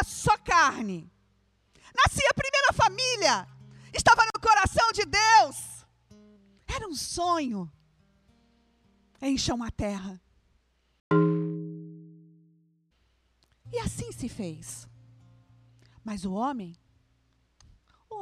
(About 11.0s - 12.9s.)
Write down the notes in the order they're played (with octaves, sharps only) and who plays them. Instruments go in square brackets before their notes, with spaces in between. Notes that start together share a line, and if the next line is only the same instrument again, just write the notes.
[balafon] E3 D#4 G#4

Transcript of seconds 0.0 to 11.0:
só carne. Nascia a primeira família, estava no coração de Deus. Era um sonho. Encham a terra.